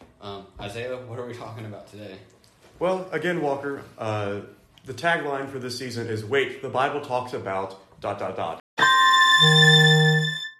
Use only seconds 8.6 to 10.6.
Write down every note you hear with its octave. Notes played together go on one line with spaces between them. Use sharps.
C6 G6 A6 A#6
D#3